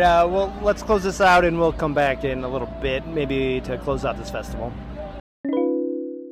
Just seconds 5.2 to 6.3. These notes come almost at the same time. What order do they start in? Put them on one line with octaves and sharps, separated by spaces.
C#4 D#4 B4 F4